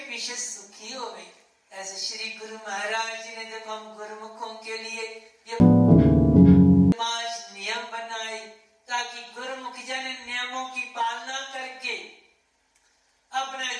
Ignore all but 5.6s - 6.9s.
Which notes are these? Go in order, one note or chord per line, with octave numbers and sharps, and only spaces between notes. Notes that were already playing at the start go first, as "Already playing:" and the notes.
Already playing: A2 F3 G#3 B3 D4
D#2 C#3 E3 A3
F#2 C#3 F3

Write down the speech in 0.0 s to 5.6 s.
पीछे सुखी हो गए। ऐसे श्री गुरु महाराज जी ने देखो हम गुरुमुखों के लिए ये